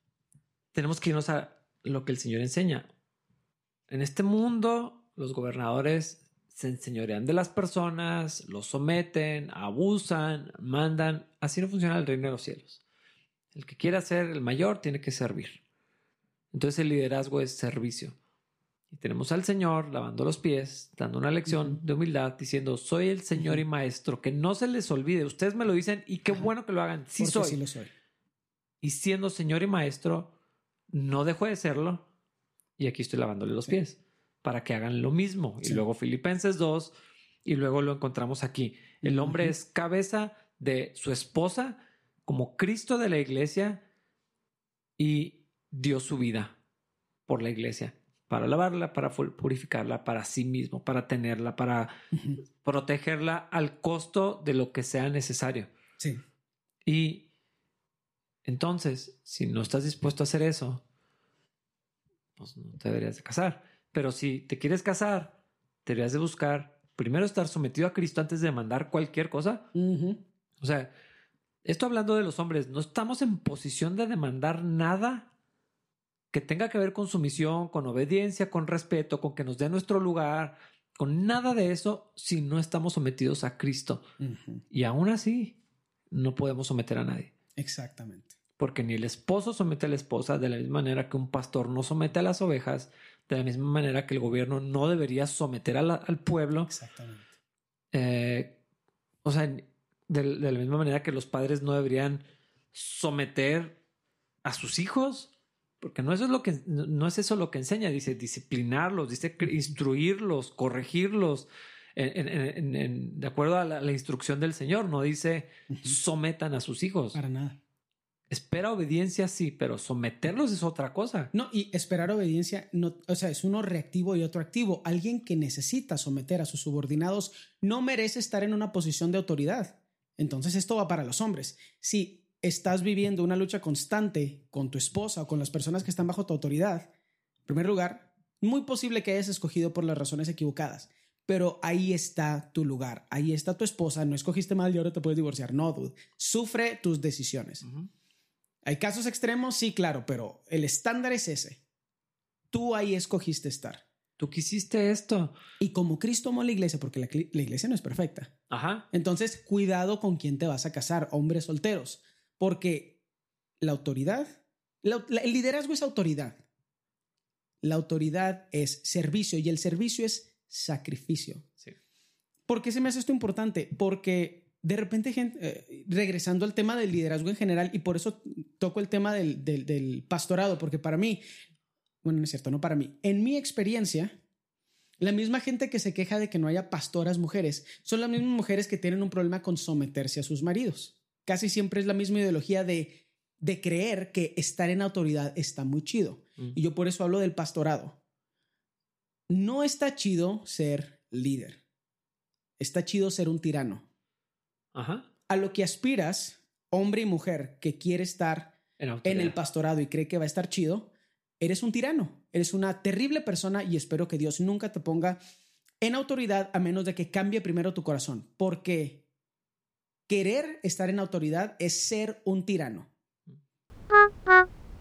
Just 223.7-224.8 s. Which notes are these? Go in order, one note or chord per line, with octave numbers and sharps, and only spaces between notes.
G#4
F#4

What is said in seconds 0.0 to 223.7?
Tenemos que irnos a lo que el Señor enseña. En este mundo, los gobernadores se enseñorean de las personas, los someten, abusan, mandan. Así no funciona el reino de los cielos. El que quiera ser el mayor tiene que servir. Entonces el liderazgo es servicio. Y tenemos al Señor lavando los pies, dando una lección de humildad, diciendo, soy el Señor y Maestro, que no se les olvide. Ustedes me lo dicen y qué bueno que lo hagan. Sí soy. Sí lo soy. Y siendo Señor y Maestro, no dejo de serlo. Y aquí estoy lavándole los pies para que hagan lo mismo. Y luego Filipenses 2, y luego lo encontramos aquí. El hombre es cabeza de su esposa como Cristo de la iglesia y dio su vida por la iglesia para lavarla, para purificarla para sí mismo, para tenerla, para protegerla al costo de lo que sea necesario. Sí. Y entonces, si no estás dispuesto a hacer eso, pues no te deberías de casar. Pero si te quieres casar, deberías de buscar primero estar sometido a Cristo antes de mandar cualquier cosa. O sea, esto hablando de los hombres, no estamos en posición de demandar nada que tenga que ver con sumisión, con obediencia, con respeto, con que nos dé nuestro lugar, con nada de eso si no estamos sometidos a Cristo. Y aún así, no podemos someter a nadie. Exactamente. Porque ni el esposo somete a la esposa de la misma manera que un pastor no somete a las ovejas, de la misma manera que el gobierno no debería someter al pueblo. Exactamente. Eh, o sea, de, de la misma manera que los padres no deberían someter a sus hijos porque no eso es lo que no es eso lo que enseña, dice disciplinarlos, dice instruirlos, corregirlos de acuerdo a la, instrucción del Señor, no dice sometan a sus hijos. Para nada. Espera obediencia, sí, pero someterlos es otra cosa. No, y esperar obediencia, no, o sea, es uno reactivo y otro activo. Alguien que necesita someter a sus subordinados no merece estar en una posición de autoridad. Entonces esto va para los hombres. Si estás viviendo una lucha constante con tu esposa o con las personas que están bajo tu autoridad, en primer lugar, muy posible que hayas escogido por las razones equivocadas, pero ahí está tu lugar, ahí está tu esposa, no escogiste mal y ahora te puedes divorciar, no, dude, sufre tus decisiones. Hay casos extremos, sí, claro, pero el estándar es ese. Tú ahí escogiste estar. Tú quisiste esto. Y como Cristo amó la iglesia, porque la, la iglesia no es perfecta. Ajá. Entonces, cuidado con quién te vas a casar, hombres solteros porque la autoridad, el liderazgo es autoridad. La autoridad es servicio y el servicio es sacrificio. Sí. ¿Por qué se me hace esto importante? Porque de repente, eh, regresando al tema del liderazgo en general, y por eso toco el tema del, del pastorado, porque para mí, bueno, no es cierto, no para mí, en mi experiencia, la misma gente que se queja de que no haya pastoras mujeres son las mismas mujeres que tienen un problema con someterse a sus maridos casi siempre es la misma ideología de, de creer que estar en autoridad está muy chido. Mm. Y yo por eso hablo del pastorado. No está chido ser líder. Está chido ser un tirano. Ajá. A lo que aspiras, hombre y mujer, que quiere estar en, el pastorado y cree que va a estar chido, eres un tirano. Eres una terrible persona y espero que Dios nunca te ponga en autoridad a menos de que cambie primero tu corazón. Porque Querer estar en autoridad es ser un tirano.